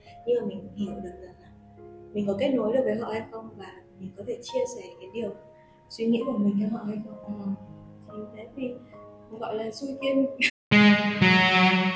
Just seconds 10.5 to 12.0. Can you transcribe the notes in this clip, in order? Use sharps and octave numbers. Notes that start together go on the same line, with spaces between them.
G#3
F#3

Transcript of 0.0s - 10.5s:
Nhưng mà mình hiểu được rằng là mình có kết nối được với họ hay không và mình có thể chia sẻ cái điều suy nghĩ của mình cho họ hay không? Thì thế thì gọi là xui kiên.